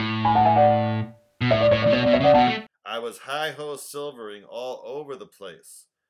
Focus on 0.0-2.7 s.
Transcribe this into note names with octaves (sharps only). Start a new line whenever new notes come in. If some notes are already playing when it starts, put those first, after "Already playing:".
Already playing: A2
G#5 B5
F#5 A5
E5 G#5
D5 F#5
B2
A2 C#5 E5
D5
A2 C#5
D5
A2
B2 C#5
D5
B2
C#5 E5
C#3 D5 F#5
B2 F#5 A5
A3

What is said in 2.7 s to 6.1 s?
I was high ho silvering all over the place.